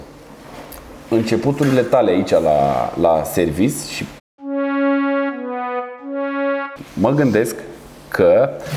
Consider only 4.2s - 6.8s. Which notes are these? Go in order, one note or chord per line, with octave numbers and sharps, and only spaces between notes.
C#4
B3
C#4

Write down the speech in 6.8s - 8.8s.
mă gândesc că